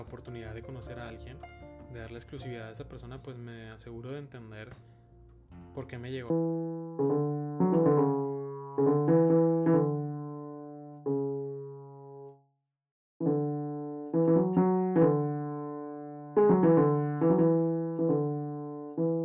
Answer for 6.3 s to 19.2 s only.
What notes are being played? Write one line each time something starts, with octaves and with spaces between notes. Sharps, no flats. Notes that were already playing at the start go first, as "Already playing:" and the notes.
Already playing: E3
C#3
D3
F#3
E3
D3
C#3
C#3
D3
E3
E3
E3
D3
C#3
E3
D3
E3
E3
F#3
F#3
E3
D3
G#3
F#3
E3
D3
E3
F#3
E3
E3
D3
E3